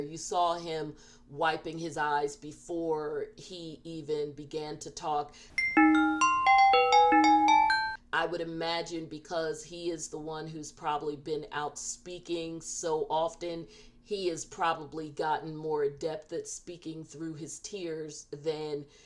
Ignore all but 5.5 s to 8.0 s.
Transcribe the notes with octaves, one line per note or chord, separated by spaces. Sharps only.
C7
D#4
F6
C6
G5
G5
B4
G#5
D#4
G#5
A5
G6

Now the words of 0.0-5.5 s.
You saw him wiping his eyes before he even began to talk.